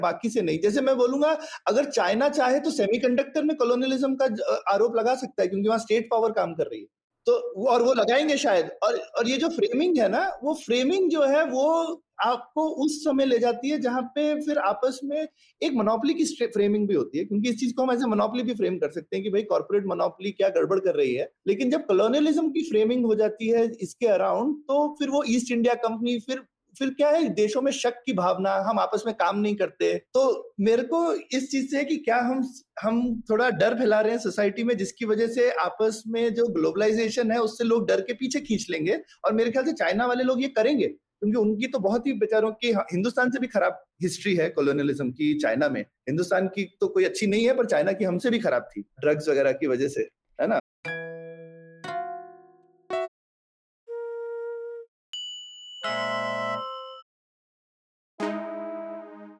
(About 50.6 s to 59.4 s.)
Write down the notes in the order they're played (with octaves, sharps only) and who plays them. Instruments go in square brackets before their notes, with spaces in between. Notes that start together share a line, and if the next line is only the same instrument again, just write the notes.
[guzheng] E3 [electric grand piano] G#6 D7
[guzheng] F4 F#4
[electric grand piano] F#4 E5
[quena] A#4
[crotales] F#7
[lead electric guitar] A#2 G#3 [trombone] C5 [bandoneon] E5 [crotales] E6
[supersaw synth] G#3 D#4 [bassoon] E4